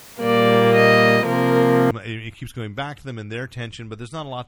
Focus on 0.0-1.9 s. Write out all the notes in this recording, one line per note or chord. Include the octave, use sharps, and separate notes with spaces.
A#2 G3 A#3 D5
D#5
C3 F3 A#3 A#4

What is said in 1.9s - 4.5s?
It it keeps going back to them and their tension, but there's not a lot